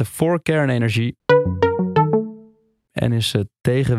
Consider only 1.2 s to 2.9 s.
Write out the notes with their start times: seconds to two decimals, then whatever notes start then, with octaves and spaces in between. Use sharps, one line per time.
1.29 D3 B4
1.45 F#2
1.63 F#2 A#4
1.79 F#3
1.96 D#3 A4
2.13 A3